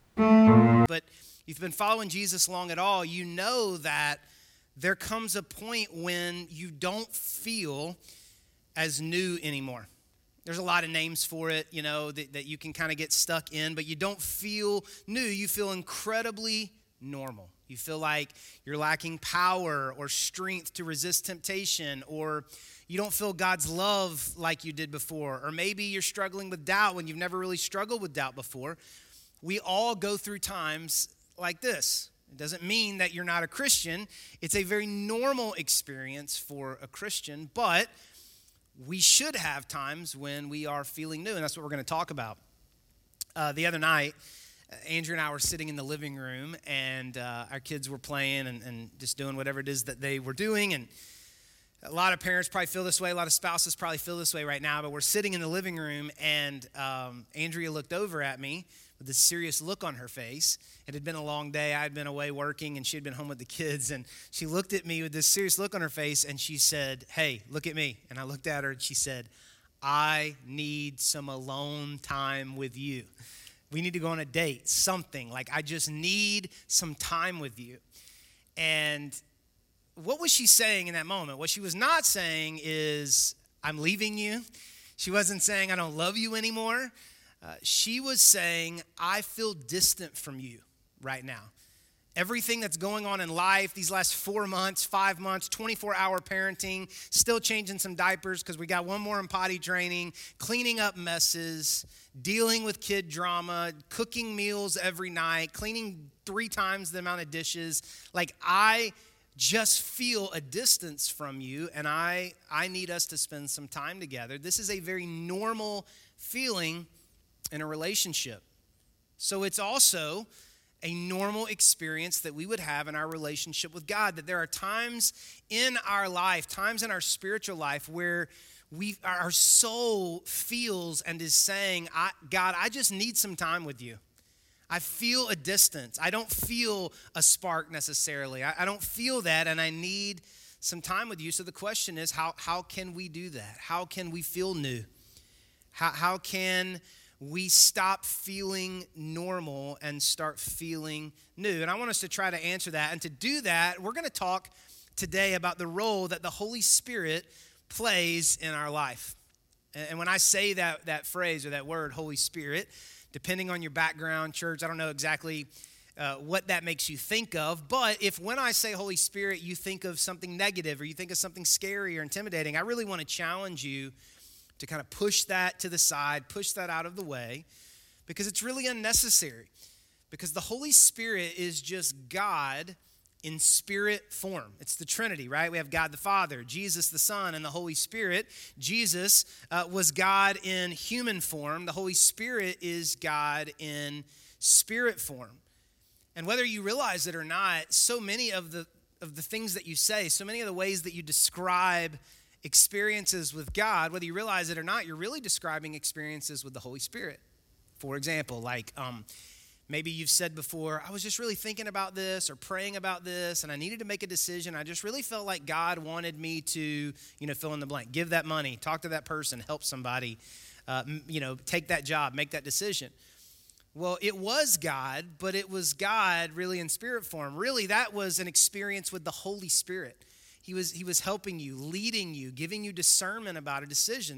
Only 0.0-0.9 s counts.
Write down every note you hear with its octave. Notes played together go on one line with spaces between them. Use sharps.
A3
A#2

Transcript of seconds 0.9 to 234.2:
But if you've been following Jesus long at all, you know that there comes a point when you don't feel as new anymore. There's a lot of names for it, you know, that, that you can kind of get stuck in, but you don't feel new. You feel incredibly normal. You feel like you're lacking power or strength to resist temptation, or you don't feel God's love like you did before, or maybe you're struggling with doubt when you've never really struggled with doubt before. We all go through times like this. It doesn't mean that you're not a Christian. It's a very normal experience for a Christian, but we should have times when we are feeling new, and that's what we're going to talk about. Uh, the other night, uh, Andrea and I were sitting in the living room, and uh, our kids were playing and, and, just doing whatever it is that they were doing. And a lot of parents probably feel this way, a lot of spouses probably feel this way right now, but we're sitting in the living room, and um, Andrea looked over at me with this serious look on her face. It had been a long day. I had been away working and she had been home with the kids. And she looked at me with this serious look on her face and she said, Hey, look at me. And I looked at her and she said, I need some alone time with you. We need to go on a date, something. Like, I just need some time with you. And what was she saying in that moment? What she was not saying is, I'm leaving you. She wasn't saying, I don't love you anymore. Uh, she was saying, I feel distant from you right now. Everything that's going on in life these last four months, five months, 24 hour parenting, still changing some diapers because we got one more in potty training, cleaning up messes, dealing with kid drama, cooking meals every night, cleaning three times the amount of dishes. Like, I just feel a distance from you and I, I need us to spend some time together. This is a very normal feeling in a relationship. So it's also a normal experience that we would have in our relationship with God. That there are times in our life, times in our spiritual life, where we, our soul feels and is saying, God, I just need some time with you. I feel a distance. I don't feel a spark necessarily. I, I don't feel that, and I need some time with you. So the question is, how, how can we do that? How can we feel new? How, how can we stop feeling normal and start feeling new? And I want us to try to answer that. And to do that, we're going to talk today about the role that the Holy Spirit plays in our life. And when I say that, that phrase or that word, Holy Spirit, depending on your background, church, I don't know exactly uh, what that makes you think of. But if when I say Holy Spirit, you think of something negative or you think of something scary or intimidating, I really want to challenge you to kind of push that to the side, push that out of the way, because it's really unnecessary. Because the Holy Spirit is just God in spirit form. It's the Trinity, right? We have God the Father, Jesus the Son, and the Holy Spirit. Jesus uh, was God in human form, the Holy Spirit is God in spirit form. And whether you realize it or not, so many of the of the things that you say, so many of the ways that you describe experiences with God, whether you realize it or not, you're really describing experiences with the Holy Spirit. For example, like um, maybe you've said before, I was just really thinking about this or praying about this, and I needed to make a decision. I just really felt like God wanted me to, you know, fill in the blank, give that money, talk to that person, help somebody, uh, you know, take that job, make that decision. Well, it was God, but it was God really in spirit form. Really, that was an experience with the Holy Spirit. He was, he was helping you, leading you, giving you discernment about a decision.